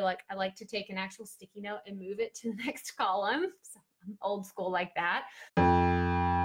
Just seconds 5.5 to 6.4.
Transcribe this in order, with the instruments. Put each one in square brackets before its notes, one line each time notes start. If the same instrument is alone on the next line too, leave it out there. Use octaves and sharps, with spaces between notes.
[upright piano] F2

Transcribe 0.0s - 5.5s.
Like I like to take an actual sticky note and move it to the next column. So I'm old school like that.